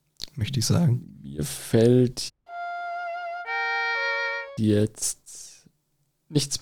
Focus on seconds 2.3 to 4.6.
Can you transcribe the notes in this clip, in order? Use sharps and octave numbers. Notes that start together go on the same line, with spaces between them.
F5
A#4 G5
C#5